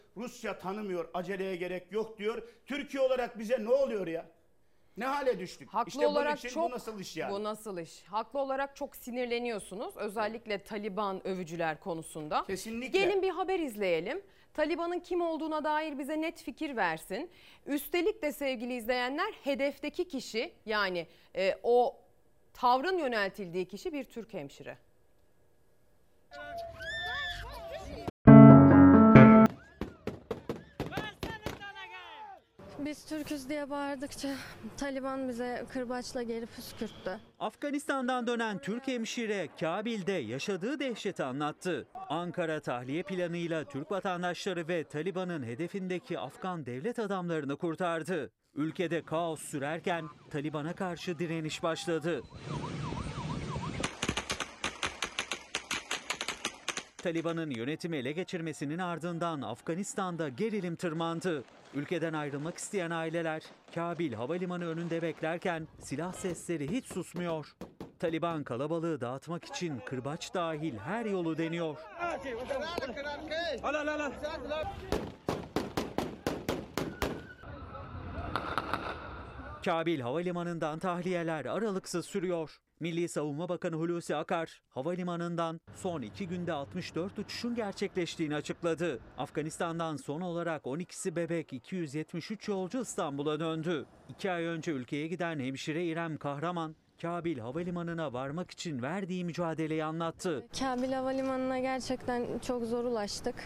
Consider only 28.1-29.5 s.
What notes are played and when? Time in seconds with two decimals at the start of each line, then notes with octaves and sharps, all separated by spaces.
28.27 C#3 A3
28.49 F#2
28.71 F#2
28.93 A3
29.15 C3 A3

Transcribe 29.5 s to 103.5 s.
Biz Türküz diye bağırdıkça Taliban bize kırbaçla geri püskürttü. Afganistan'dan dönen Türk hemşire Kabil'de yaşadığı dehşeti anlattı. Ankara tahliye planıyla Türk vatandaşları ve Taliban'ın hedefindeki Afgan devlet adamlarını kurtardı. Ülkede kaos sürerken Taliban'a karşı direniş başladı. Taliban'ın yönetimi ele geçirmesinin ardından Afganistan'da gerilim tırmandı. Ülkeden ayrılmak isteyen aileler Kabil Havalimanı önünde beklerken silah sesleri hiç susmuyor. Taliban kalabalığı dağıtmak için kırbaç dahil her yolu deniyor. Kabil Havalimanı'ndan tahliyeler aralıksız sürüyor. Milli Savunma Bakanı Hulusi Akar, havalimanından son iki günde 64 uçuşun gerçekleştiğini açıkladı. Afganistan'dan son olarak 12'si bebek 273 yolcu İstanbul'a döndü. İki ay önce ülkeye giden hemşire İrem Kahraman, Kabil Havalimanı'na varmak için verdiği mücadeleyi anlattı. Kabil Havalimanı'na gerçekten çok zor ulaştık.